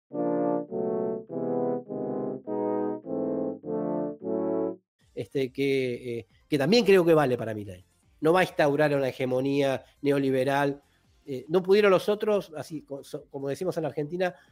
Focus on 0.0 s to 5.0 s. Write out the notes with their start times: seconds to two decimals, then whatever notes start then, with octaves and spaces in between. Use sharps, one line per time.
0.12 C#3 F3 A#3 D4
0.71 C#2 B2 F#3 A3
1.30 C3 E3 G#3 B3
1.88 C#2 C3 D#3 G#3 B3
2.47 B2 G#3 B3 D#4
3.05 G#2 E3 A3 C4
3.63 F2 D3 F3 A3 D4
4.21 A2 F#3 A3 C#4 E4